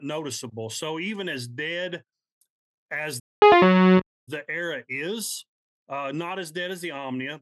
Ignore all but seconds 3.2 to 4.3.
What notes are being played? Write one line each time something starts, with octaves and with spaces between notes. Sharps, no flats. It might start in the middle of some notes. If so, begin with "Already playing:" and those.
G#4
F4
F#3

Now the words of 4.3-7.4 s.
the era is, uh, not as dead as the Omnia,